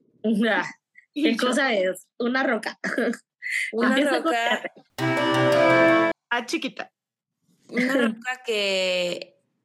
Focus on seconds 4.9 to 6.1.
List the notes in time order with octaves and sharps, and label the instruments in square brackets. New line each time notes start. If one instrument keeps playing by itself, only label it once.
[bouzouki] C3 [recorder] E4
[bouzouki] D4
C3
[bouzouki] F3 [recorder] E4
[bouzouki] A3
A3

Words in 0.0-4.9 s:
Ah, Y ¿Qué yo, cosa es? Una roca. Una roca.